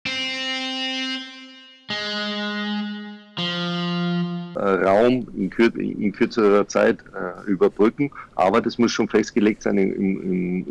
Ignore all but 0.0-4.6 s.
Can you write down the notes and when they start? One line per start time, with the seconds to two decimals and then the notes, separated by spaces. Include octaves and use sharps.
0.06 C4
1.90 G#3
3.38 F3